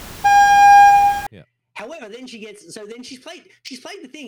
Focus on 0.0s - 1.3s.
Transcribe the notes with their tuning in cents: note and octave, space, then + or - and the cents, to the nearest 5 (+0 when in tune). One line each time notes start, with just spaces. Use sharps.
G#5 -45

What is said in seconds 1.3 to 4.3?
Yeah. However, then she gets so then she's played she's played the thing.